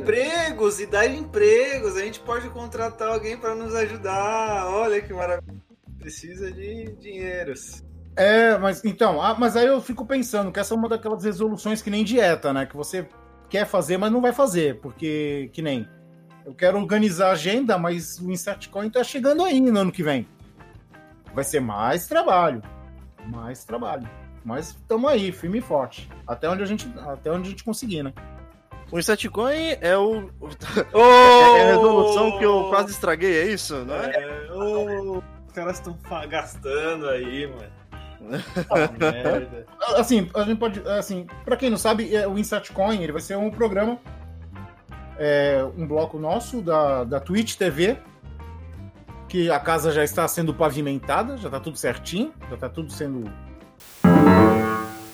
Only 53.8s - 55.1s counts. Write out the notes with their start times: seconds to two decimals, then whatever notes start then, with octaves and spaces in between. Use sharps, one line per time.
54.04 F2
54.15 D3
54.26 F#2
54.37 A2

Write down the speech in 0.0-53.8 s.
empregos, e dar empregos. A gente pode contratar alguém para nos ajudar. Olha que maravilha. Precisa de dinheiros. É, mas então, ah, mas aí eu fico pensando que essa é uma daquelas resoluções que nem dieta, né? Que você quer fazer, mas não vai fazer, porque que nem eu quero organizar a agenda, mas o Insert Coin tá chegando aí no ano que vem. Vai ser mais trabalho, mais trabalho. Mas estamos aí, firme e forte. Até onde a gente, até onde a gente conseguir, né? O Insetcoin é o. Oh! É a resolução que eu quase estraguei, é isso? Não é? é oh, os caras estão gastando aí, mano. Ah, assim, a gente pode. Assim, pra quem não sabe, é, o Insetcoin ele vai ser um programa, é, um bloco nosso da, da Twitch TV, que a casa já está sendo pavimentada, já está tudo certinho, já está tudo sendo